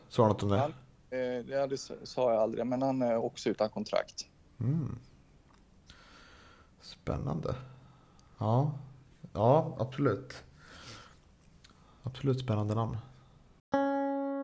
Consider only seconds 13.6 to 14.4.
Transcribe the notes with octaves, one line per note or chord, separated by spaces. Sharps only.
C#4